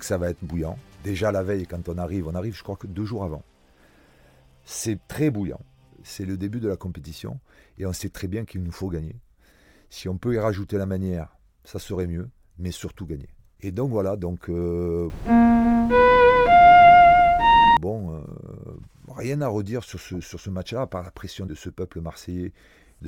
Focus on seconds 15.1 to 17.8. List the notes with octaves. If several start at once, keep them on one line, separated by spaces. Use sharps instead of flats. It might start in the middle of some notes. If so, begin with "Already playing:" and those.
A#3
B4
F5
A#5